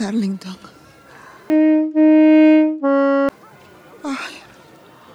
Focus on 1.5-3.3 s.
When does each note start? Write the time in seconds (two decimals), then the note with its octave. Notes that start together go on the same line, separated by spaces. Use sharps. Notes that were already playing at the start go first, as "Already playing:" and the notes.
Already playing: D#4
1.94 D#4
2.83 C#4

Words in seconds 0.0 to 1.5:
Darlington.